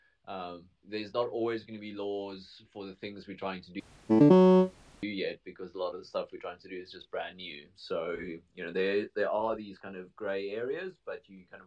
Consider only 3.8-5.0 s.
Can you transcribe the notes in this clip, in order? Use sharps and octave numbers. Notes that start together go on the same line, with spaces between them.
A2
D3
F#3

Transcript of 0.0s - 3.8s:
Um, there's not always going to be laws for the things we're trying to do